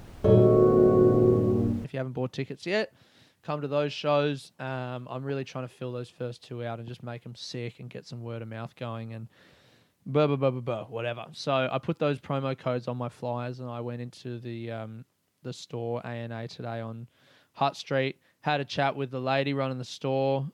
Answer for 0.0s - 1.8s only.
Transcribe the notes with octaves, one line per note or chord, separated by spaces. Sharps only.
G#1 G2 A#2 F#4 A4 C#5 D#5